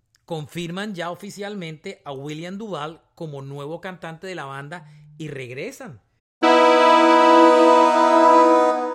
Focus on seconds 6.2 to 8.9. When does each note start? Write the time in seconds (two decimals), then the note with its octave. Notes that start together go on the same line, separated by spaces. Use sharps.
6.43 B3 D#4 E4 B4